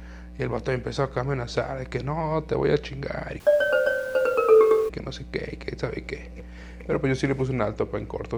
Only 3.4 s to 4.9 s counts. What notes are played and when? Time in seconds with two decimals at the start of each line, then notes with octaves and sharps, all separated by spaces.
3.47 D5
3.60 C#5
3.73 C5
3.86 C#5
4.15 C5
4.25 B4
4.37 A#4
4.49 A4
4.61 G4
4.71 G4